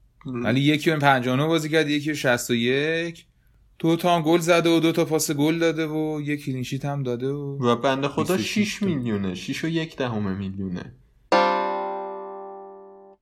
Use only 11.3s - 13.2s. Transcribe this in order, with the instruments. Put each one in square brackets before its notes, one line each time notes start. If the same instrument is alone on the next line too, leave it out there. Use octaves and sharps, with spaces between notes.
[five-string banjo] G3 C4 D4 F4